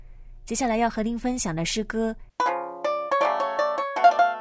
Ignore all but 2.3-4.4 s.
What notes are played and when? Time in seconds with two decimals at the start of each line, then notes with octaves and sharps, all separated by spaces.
2.40 B4
2.46 C#3 F3
2.84 D5
3.11 C#5
3.21 C#3 F#3 A3 D5
3.40 C#5
3.59 D5
3.78 C#5
3.96 B2 A3 F#5
4.04 F5
4.11 D5
4.19 F5